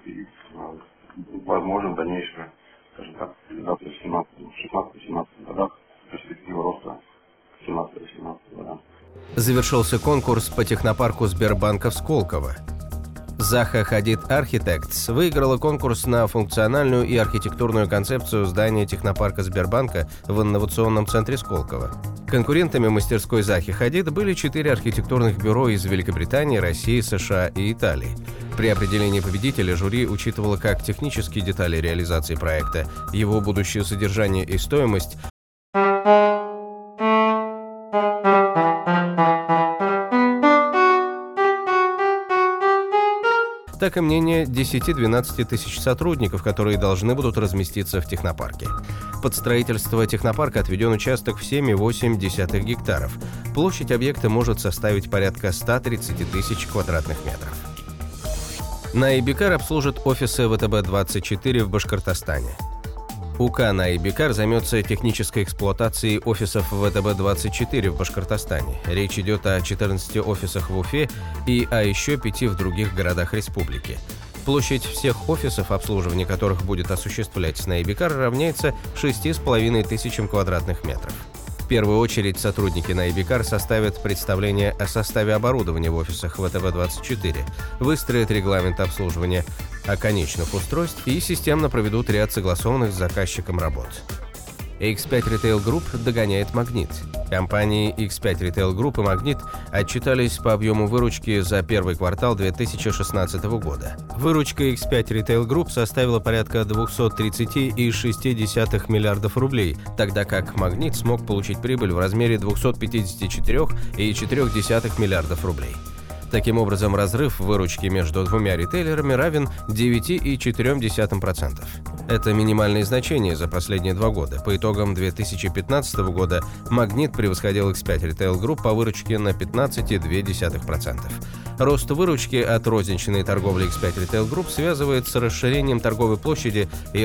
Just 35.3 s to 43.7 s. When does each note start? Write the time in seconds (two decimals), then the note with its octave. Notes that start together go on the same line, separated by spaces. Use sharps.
35.75 G3
36.06 G#3
37.00 A3
37.93 G#3
38.25 G3
38.56 E3
38.87 F3
39.18 E3
39.49 E3
39.80 G3
40.12 B3
40.43 D4
40.74 F#4
41.37 G4
41.67 F#4
41.98 G4
42.30 F#4
42.61 G4
42.92 G#4
43.24 A#4